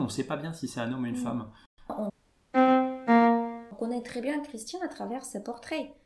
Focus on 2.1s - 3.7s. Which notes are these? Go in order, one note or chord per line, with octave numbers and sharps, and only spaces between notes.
C4
A#3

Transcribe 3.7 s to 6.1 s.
connaît très bien Christian à travers ses portraits.